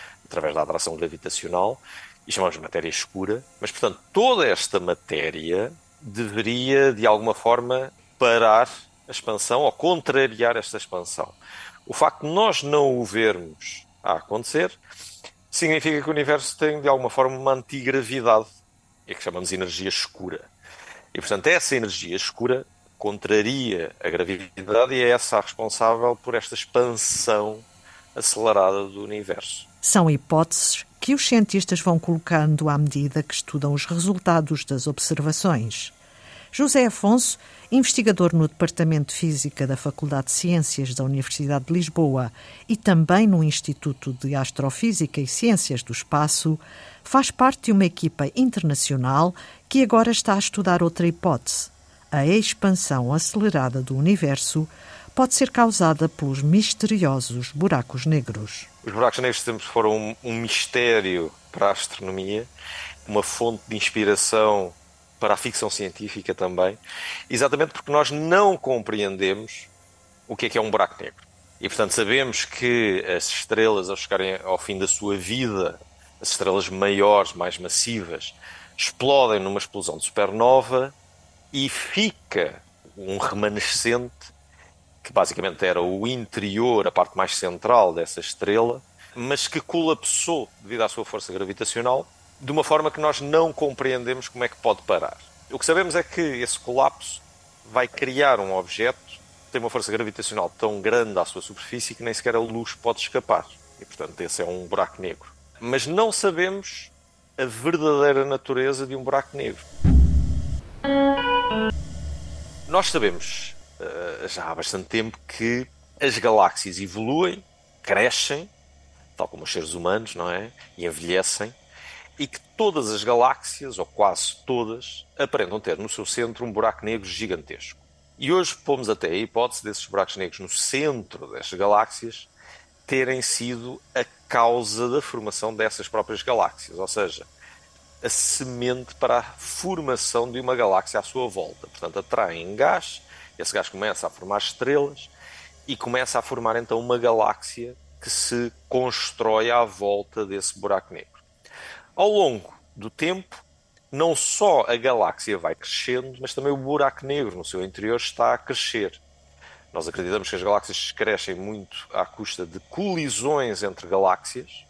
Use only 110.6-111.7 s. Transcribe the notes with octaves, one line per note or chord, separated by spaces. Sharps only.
C#4
B4
A3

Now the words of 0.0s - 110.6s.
através da atração gravitacional, e chamamos de matéria escura. Mas, portanto, toda esta matéria deveria, de alguma forma, parar a expansão ou contrariar esta expansão. O facto de nós não o vermos a acontecer significa que o universo tem, de alguma forma, uma antigravidade, é que chamamos de energia escura. E, portanto, essa energia escura contraria a gravidade e é essa a responsável por esta expansão acelerada do universo. São hipóteses que os cientistas vão colocando à medida que estudam os resultados das observações. José Afonso, investigador no Departamento de Física da Faculdade de Ciências da Universidade de Lisboa e também no Instituto de Astrofísica e Ciências do Espaço, faz parte de uma equipa internacional que agora está a estudar outra hipótese. A expansão acelerada do universo pode ser causada pelos misteriosos buracos negros. Os buracos negros sempre foram um, um mistério para a astronomia, uma fonte de inspiração para a ficção científica também, exatamente porque nós não compreendemos o que é que é um buraco negro. E portanto sabemos que as estrelas, ao chegarem ao fim da sua vida, as estrelas maiores, mais massivas, explodem numa explosão de supernova e fica um remanescente que basicamente era o interior, a parte mais central dessa estrela, mas que colapsou devido à sua força gravitacional de uma forma que nós não compreendemos como é que pode parar. O que sabemos é que esse colapso vai criar um objeto que tem uma força gravitacional tão grande à sua superfície que nem sequer a luz pode escapar. E, portanto, esse é um buraco negro. Mas não sabemos a verdadeira natureza de um buraco negro.